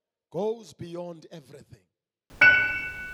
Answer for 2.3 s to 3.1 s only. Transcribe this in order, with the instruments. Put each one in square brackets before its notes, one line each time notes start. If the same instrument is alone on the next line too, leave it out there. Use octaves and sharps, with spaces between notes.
[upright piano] F#6 C#7 E7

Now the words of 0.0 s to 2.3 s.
goes beyond everything.